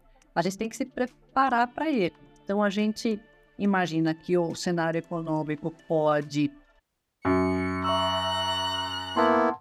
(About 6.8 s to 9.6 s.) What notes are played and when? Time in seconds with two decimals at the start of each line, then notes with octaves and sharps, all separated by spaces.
7.25 F#2 C#7
7.84 E5 A#5 C#6 E6 F#6
9.17 A#3 B3 E4 F#5 A5 C6